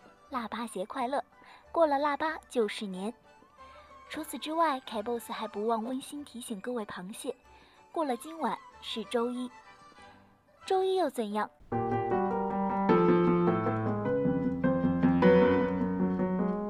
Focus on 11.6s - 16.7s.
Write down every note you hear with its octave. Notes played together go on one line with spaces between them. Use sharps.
A#2 G4
A#2 G4
G3 F#4
G3 A#4
G3
G3
F3 A4
F3
F3
A2
A2
G#3
C#3 B4
F2
F2
F2 C5
F2
F2
F#3 B4
F#2
F#2
F#2
F#3
F#3
G#3